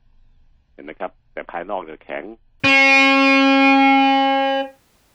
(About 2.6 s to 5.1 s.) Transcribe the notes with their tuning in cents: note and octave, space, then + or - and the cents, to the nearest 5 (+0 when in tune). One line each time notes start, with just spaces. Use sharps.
C#4 -35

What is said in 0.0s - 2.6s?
เห็นไหมครับ แต่ภายนอกเนี่ยแข็ง